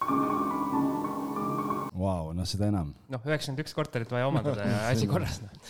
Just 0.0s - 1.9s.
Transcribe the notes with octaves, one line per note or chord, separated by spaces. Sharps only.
C#6
C#2 C#3 G#3 D4 D6
D6
C#6
B5
C#2 C#3 G#3 D4 A5
C#6
C#2 C#3 G#3 D4 D6
C#6
C#6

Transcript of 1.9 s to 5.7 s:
Vau, noh, seda enam. noh, üheksakümmend üks korterit vaja omandada ja asi korras.